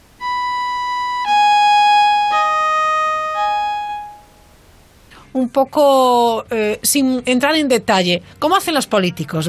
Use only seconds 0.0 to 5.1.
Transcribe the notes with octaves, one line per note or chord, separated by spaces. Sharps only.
B5
G#5
D#5
G#5